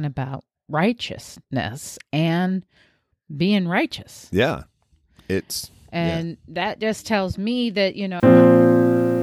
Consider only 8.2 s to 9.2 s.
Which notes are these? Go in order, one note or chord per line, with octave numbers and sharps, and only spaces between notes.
A#2 F3 C4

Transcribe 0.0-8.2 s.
about righteousness and being righteous. Yeah. It's And that just tells me that, you know,